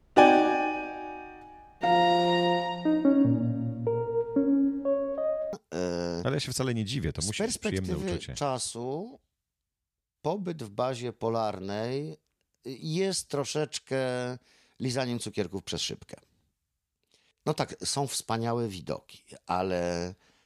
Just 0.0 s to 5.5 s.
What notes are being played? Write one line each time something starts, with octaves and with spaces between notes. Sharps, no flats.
D#4 F#4 D5 G5 G#5
F3 F5 A#5
D#4
C#4
A#2
A#4
C#4
C#5
D#5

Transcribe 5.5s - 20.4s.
Y, Ale ja się wcale nie dziwię, to Z musi być przyjemne perspektywy uczucie. czasu pobyt w bazie polarnej jest troszeczkę lizaniem cukierków przez szybkę. No tak, są wspaniałe widoki, ale